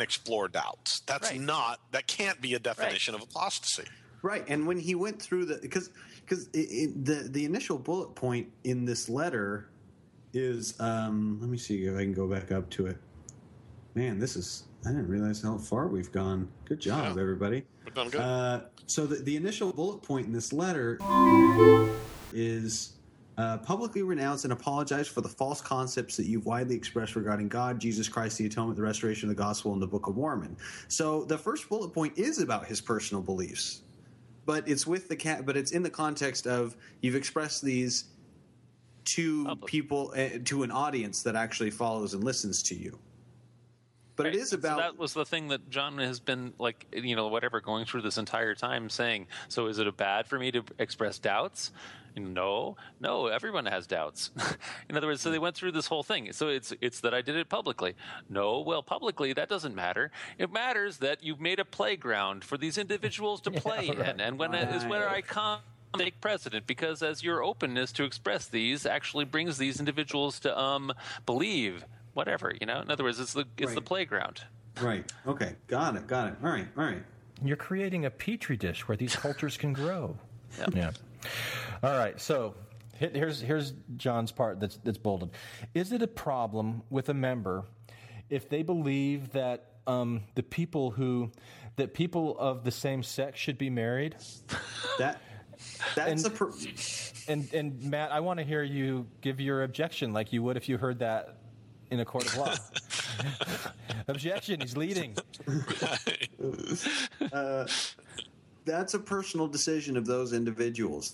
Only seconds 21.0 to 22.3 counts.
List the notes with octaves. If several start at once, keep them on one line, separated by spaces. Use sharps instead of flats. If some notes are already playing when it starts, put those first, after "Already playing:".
Already playing: G3
C4 F4
A2 E4
A2 F4
C4 A4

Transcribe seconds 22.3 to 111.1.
is uh, publicly renounce and apologize for the false concepts that you've widely expressed regarding God, Jesus Christ, the atonement, the restoration of the gospel, and the Book of Mormon. So the first bullet point is about his personal beliefs, but it's with the cat, but it's in the context of you've expressed these to people uh, to an audience that actually follows and listens to you. But it is about So that was the thing that John has been like, you know, whatever, going through this entire time saying. So is it a bad for me to express doubts? No, no. Everyone has doubts. In other words, so they went through this whole thing. So it's it's that I did it publicly. No, well, publicly that doesn't matter. It matters that you've made a playground for these individuals to play right. in, and when is where I come make president because as your openness to express these actually brings these individuals to um believe whatever you know in other words it's the it's the playground right. Okay, got it, got it. All right, all right. You're creating a petri dish where these cultures can grow. Yeah. All right. So here's here's John's part that's that's bolded. Is it a problem with a member if they believe that um, the people who that people of the same sex should be married? That that's and, a per- and and Matt, I want to hear you give your objection like you would if you heard that in a court of law. objection. He's leading. uh, that's a personal decision of those individuals.